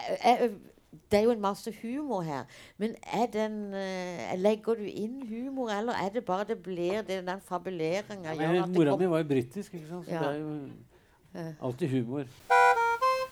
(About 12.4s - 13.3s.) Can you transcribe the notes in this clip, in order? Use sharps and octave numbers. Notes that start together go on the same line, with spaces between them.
B4 F5 G5
A#4
C5 C6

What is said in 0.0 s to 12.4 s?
eh, Det er jo en masse humor her. Men er den eh, Legger du inn humor, eller er det bare det blir det den fabuleringa ja, Mora mi var jo britisk, ikke sant? så Ja. det er jo Eh. alltid humor.